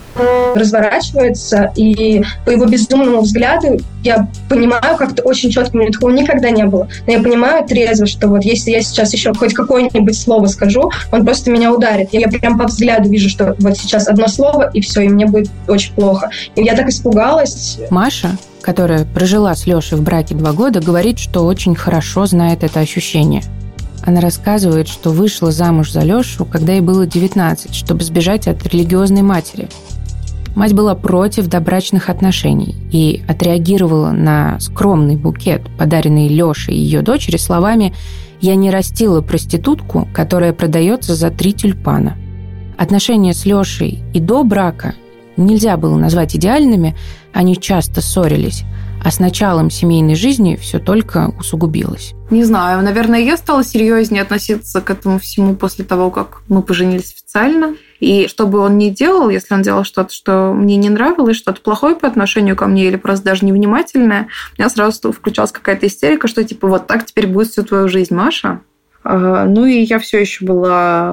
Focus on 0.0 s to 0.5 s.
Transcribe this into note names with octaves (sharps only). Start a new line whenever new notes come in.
B3